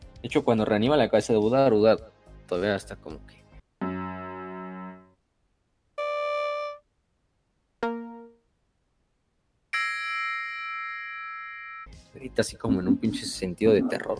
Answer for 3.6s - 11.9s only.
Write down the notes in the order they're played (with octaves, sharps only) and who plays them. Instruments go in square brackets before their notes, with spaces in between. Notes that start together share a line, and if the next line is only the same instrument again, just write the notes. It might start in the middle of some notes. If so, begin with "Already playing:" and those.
[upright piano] F#2
[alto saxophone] D5
[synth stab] A#3 A#4
[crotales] E6 G#6 A#6 C7 D7